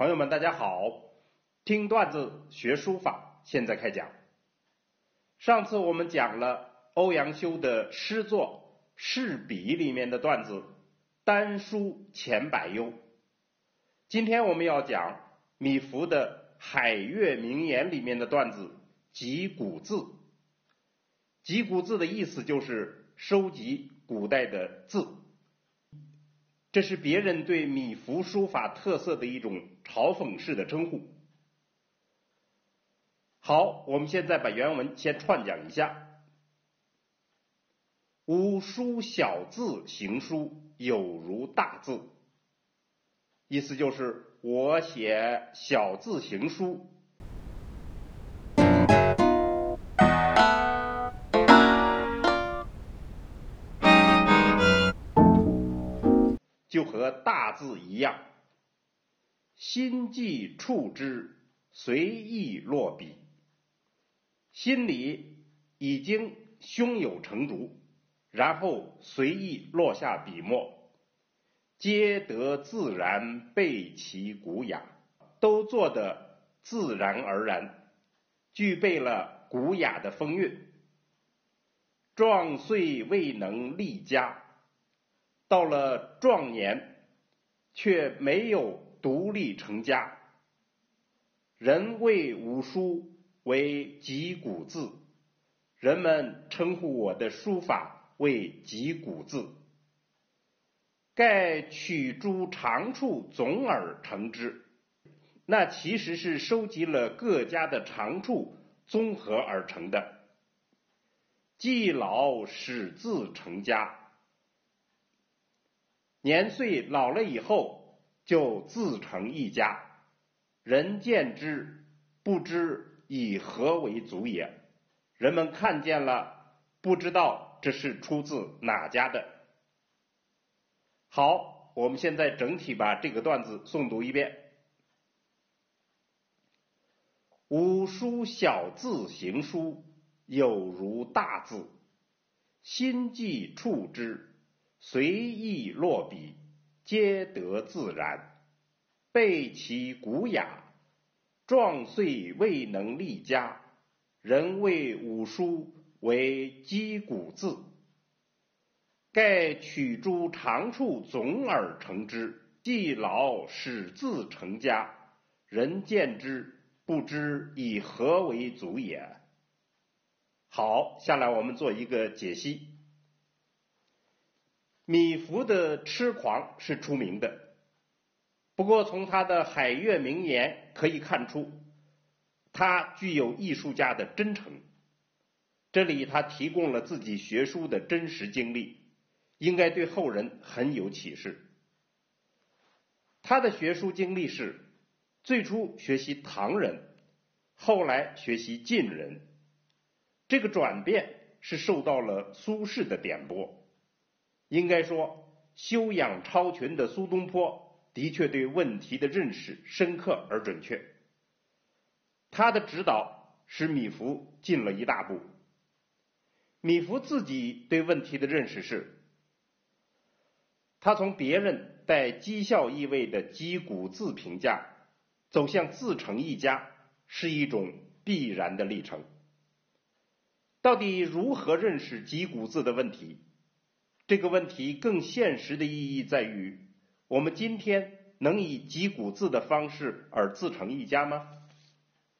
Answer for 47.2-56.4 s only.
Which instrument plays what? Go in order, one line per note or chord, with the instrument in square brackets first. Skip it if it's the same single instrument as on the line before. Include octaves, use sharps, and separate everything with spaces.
[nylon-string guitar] F#2 B2 F3 D4
F#2 C#3 F#3 E5 G#5
B3 D#4 F4
[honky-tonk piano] E2 D#5 F#5
[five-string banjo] A3 B3 [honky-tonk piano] F#5
[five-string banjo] F3 [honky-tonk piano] A3
[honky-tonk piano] A#3 C#4 A#5 [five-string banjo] D4 E4 F#4
[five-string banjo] F4 D5
[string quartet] F#3 G#3 C#4 D#4 G4 D#5
D#3 G3 G#3 B3 D#4
F#2 B4 F6
[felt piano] B1 F2 A3 A4 A5
B1
A#3 C4 D#4 F#4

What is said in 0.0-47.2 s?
朋友们，大家好！听段子学书法，现在开讲。上次我们讲了欧阳修的诗作《试笔》里面的段子“丹书钱百忧”。今天我们要讲米芾的《海月名言》里面的段子“集古字”。集古字的意思就是收集古代的字。这是别人对米芾书法特色的一种嘲讽式的称呼。好，我们现在把原文先串讲一下：“吾书小字行书，有如大字。”意思就是我写小字行书，